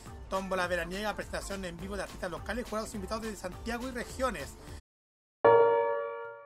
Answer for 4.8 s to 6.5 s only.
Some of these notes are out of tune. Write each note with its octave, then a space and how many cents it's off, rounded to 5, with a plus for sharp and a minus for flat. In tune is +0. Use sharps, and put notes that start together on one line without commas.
A#4 +0 C#5 +45